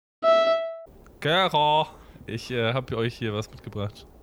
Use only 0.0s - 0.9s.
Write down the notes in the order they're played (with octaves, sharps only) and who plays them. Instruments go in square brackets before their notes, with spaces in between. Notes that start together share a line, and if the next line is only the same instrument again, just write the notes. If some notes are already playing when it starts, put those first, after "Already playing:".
[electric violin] E5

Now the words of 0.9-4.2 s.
Gera! Ich äh, habe euch hier was mitgebracht.